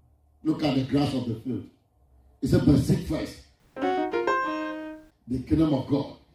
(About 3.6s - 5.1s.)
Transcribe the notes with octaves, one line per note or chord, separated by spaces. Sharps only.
C4
C#4 F#4
D#4
F4 A#4
C5
D#4